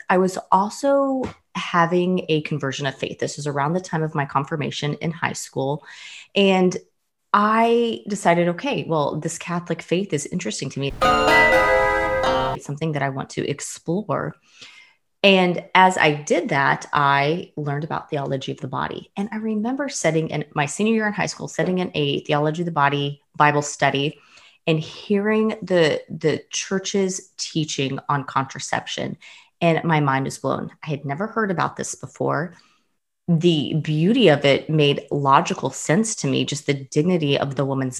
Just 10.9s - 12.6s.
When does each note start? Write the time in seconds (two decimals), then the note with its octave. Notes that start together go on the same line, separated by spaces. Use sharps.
11.02 D3 A#3 C4 F#5 D#6 F6
11.27 D#4 E4 C5 D#5 A#5 B6
11.52 E4 G#4 C5 F#5
12.23 C3 A#3 C4